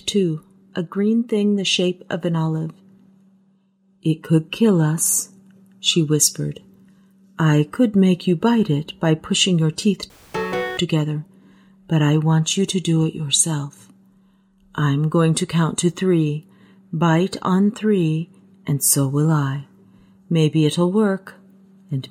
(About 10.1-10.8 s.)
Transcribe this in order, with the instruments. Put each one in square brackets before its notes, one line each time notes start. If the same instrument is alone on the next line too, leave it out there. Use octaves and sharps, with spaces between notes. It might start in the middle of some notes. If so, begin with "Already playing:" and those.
[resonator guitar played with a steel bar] F#3 [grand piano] A4
[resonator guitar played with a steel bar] F#4 [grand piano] B4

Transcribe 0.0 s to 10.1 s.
too, a green thing the shape of an olive. It could kill us, she whispered. I could make you bite it by pushing your teeth